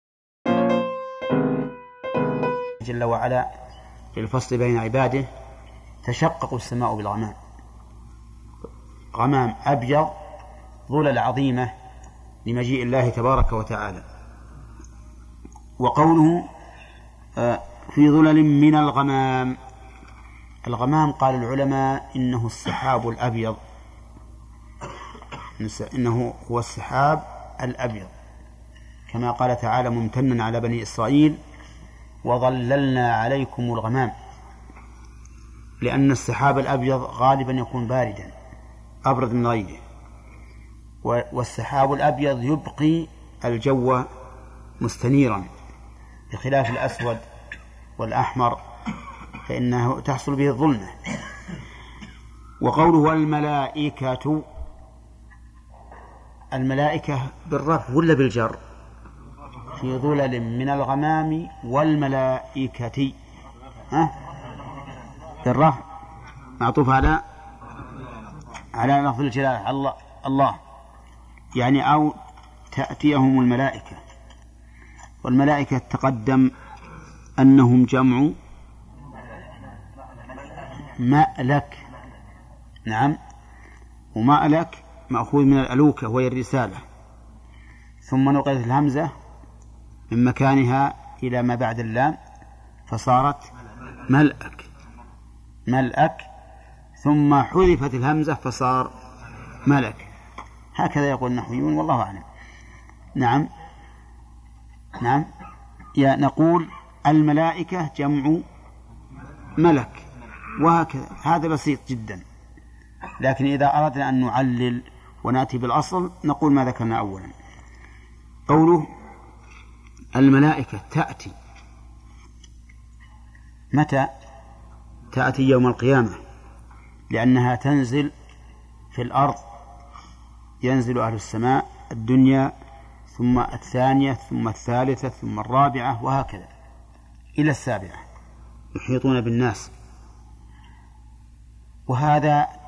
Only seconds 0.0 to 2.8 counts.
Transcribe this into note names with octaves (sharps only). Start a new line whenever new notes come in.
A#2 F3 A#3 C#4 C5
C#5
C5
C5
C2 C3 D#3 G#3 B3 B4
C5
C2 C3 D#3 G#3 B3 B4
B4